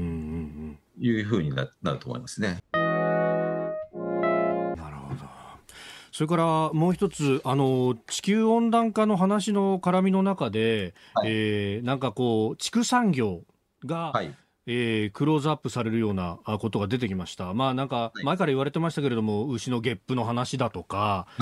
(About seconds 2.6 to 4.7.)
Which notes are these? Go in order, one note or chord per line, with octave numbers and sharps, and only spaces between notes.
E3 G#3 C#4 F#4 D#5
A#2 F3 G#3 C#4 F4
E5